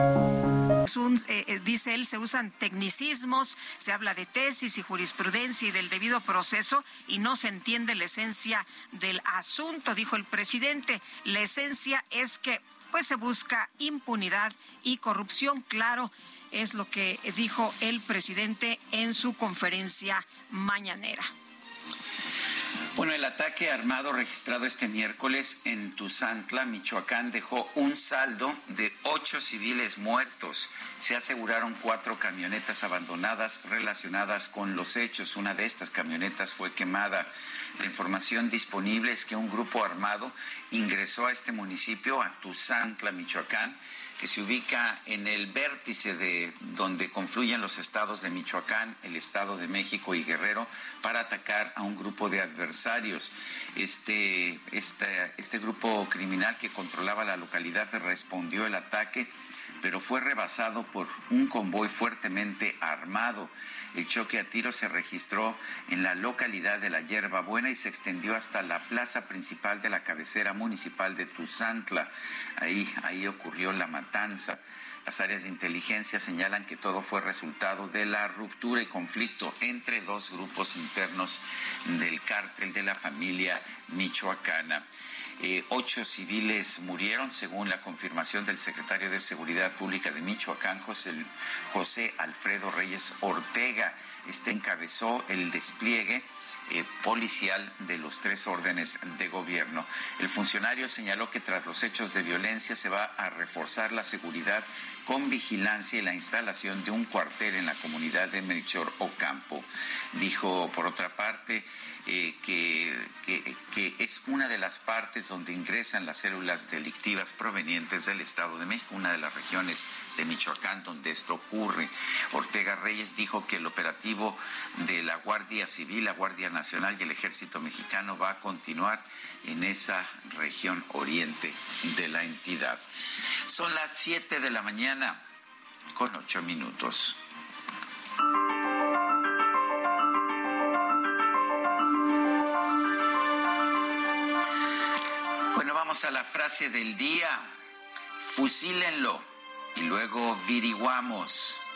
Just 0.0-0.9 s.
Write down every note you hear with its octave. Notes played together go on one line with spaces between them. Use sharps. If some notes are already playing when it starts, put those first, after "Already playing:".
Already playing: C#3 C#5 F5
G#3
C#3
D#5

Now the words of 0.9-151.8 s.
es un, eh, dice él, se usan tecnicismos, se habla de tesis y jurisprudencia y del debido proceso y no se entiende la esencia del asunto, dijo el presidente. La esencia es que pues se busca impunidad y corrupción, claro es lo que dijo el presidente en su conferencia mañanera. Bueno, el ataque armado registrado este miércoles en Tuzantla, Michoacán, dejó un saldo de ocho civiles muertos. Se aseguraron cuatro camionetas abandonadas relacionadas con los hechos. Una de estas camionetas fue quemada. La información disponible es que un grupo armado ingresó a este municipio, a Tuzantla, Michoacán, que se ubica en el vértice de donde confluyen los estados de Michoacán, el estado de México y Guerrero para atacar a un grupo de adversarios. Este, este, este grupo criminal que controlaba la localidad respondió el ataque, pero fue rebasado por un convoy fuertemente armado. El choque a tiro se registró en la localidad de La Hierba Buena y se extendió hasta la plaza principal de la cabecera municipal de Tuzantla. Ahí, ahí ocurrió la matanza. Las áreas de inteligencia señalan que todo fue resultado de la ruptura y conflicto entre dos grupos internos del cártel de la familia michoacana. Eh, ocho civiles murieron, según la confirmación del secretario de Seguridad Pública de Michoacán, José, José Alfredo Reyes Ortega. Este encabezó el despliegue eh, policial de los tres órdenes de gobierno. El funcionario señaló que tras los hechos de violencia se va a reforzar la seguridad con vigilancia y la instalación de un cuartel en la comunidad de Melchor Ocampo. Dijo, por otra parte, eh, que, que, es una de las partes donde ingresan las células delictivas provenientes del Estado de México, una de las regiones de Michoacán donde esto ocurre. Ortega Reyes dijo que el operativo de la Guardia Civil, la Guardia Nacional y el Ejército Mexicano va a continuar en esa región oriente de la entidad. Son las 7 de la mañana con 8 minutos. Vamos a la frase del día. Fusílenlo y luego viriguamos.